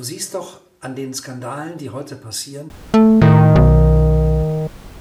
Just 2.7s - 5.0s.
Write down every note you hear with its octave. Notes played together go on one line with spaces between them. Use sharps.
A3
A2 D#3
B1